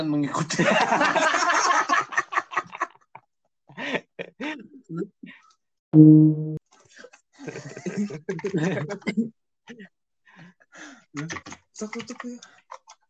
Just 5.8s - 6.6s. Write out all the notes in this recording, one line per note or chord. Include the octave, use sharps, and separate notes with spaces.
D#3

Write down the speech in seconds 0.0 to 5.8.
kan mengikuti